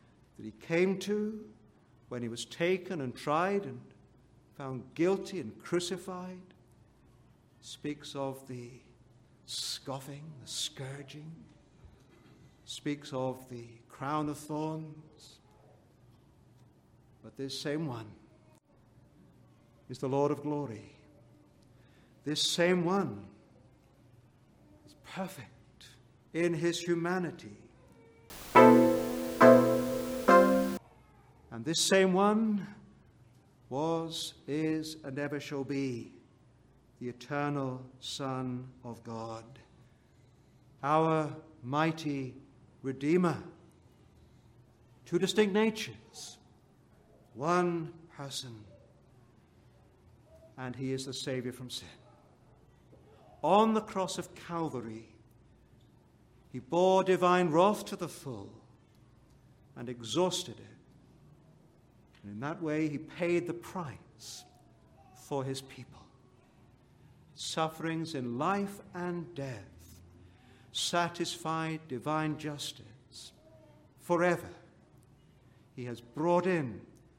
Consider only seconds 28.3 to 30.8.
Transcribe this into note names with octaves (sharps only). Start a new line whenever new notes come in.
B2 B3 E4 A4 C5
B2 B3 E4 A4 C5
G3 C4 F4 C5